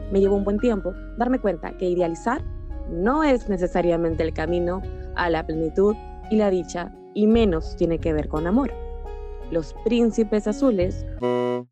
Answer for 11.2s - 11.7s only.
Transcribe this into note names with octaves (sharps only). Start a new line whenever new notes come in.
B2